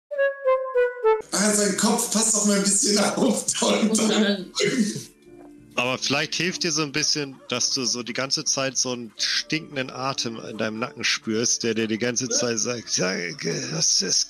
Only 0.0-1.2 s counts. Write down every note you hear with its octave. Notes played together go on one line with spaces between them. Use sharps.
D5
C#5
C5
B4
A4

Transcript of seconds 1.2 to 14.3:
Ah, sein Kopf, passt doch mal ein bisschen auf. Aber vielleicht hilft dir so ein bisschen, dass du so die ganze Zeit so einen stinkenden Atem in deinem Nacken spürst, der dir die ganze Zeit sagt, danke, das ist